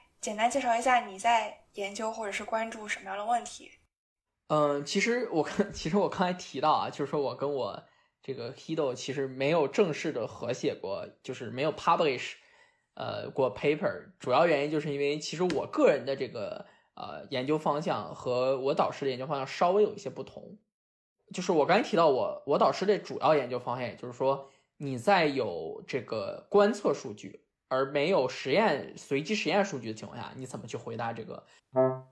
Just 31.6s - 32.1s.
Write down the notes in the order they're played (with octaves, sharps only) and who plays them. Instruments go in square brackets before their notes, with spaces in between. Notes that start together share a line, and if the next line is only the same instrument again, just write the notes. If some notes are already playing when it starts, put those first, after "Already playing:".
[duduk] C3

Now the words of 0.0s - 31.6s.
简单介绍一下你在研究或者是关注什么样的问题？嗯，其实我看， 其实我刚才提到啊，就是说我跟我 这个 Hido 其实没有正式的合写过，就是没有 publish 呃过 paper。主要原因就是因为其实我个人的这个呃研究方向和我导师的研究方向稍微有一些不同。就是我刚才提到我我导师的主要研究方向，也就是说你在有这个观测数据。而没有实验随机实验数据的情况下，你怎么去回答这个